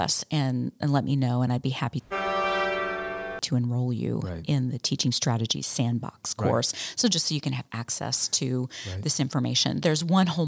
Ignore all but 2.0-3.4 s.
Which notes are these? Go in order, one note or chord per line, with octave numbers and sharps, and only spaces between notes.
G2 F#3 G3 A3 G4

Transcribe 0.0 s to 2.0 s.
us and, and let me know, and I'd be happy